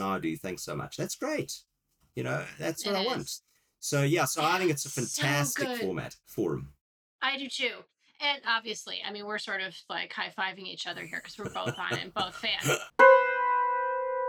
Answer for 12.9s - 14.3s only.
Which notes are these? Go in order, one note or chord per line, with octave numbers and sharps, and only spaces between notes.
B4 C5